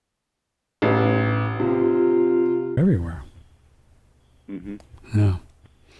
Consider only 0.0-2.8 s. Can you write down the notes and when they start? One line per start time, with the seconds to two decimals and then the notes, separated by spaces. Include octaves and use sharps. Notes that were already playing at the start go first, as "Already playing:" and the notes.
0.82 A1
1.60 C3 F4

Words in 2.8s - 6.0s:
everywhere. Mm-hmm. Yeah.